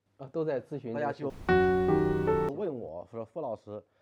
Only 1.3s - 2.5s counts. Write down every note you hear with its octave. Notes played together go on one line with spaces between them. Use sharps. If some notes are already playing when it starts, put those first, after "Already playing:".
F#2 F#4
D#3 G4
A4